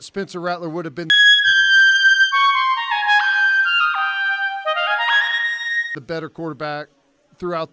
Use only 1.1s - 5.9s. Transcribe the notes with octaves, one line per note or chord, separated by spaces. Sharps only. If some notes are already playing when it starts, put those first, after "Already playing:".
Already playing: G#6
G6
C#6
C6
A#5
G#5
G#5
G6
F6
D#6
G5
D#5
F5
G#5
A#5
G#6
A#6
A#6
A#6